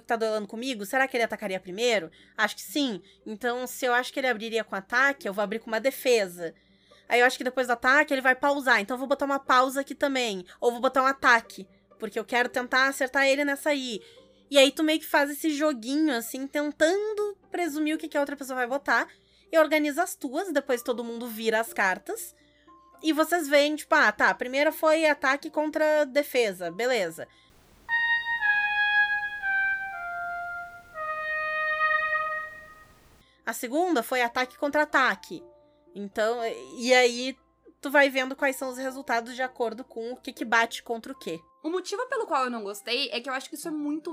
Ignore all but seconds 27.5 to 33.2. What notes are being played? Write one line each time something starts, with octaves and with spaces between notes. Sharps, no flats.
A#5
G#5
G5
F5
D#5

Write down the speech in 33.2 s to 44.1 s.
A segunda foi ataque contra ataque. Então, e aí tu vai vendo quais são os resultados de acordo com o que, que bate contra o quê. O motivo pelo qual eu não gostei é que eu acho que isso é muito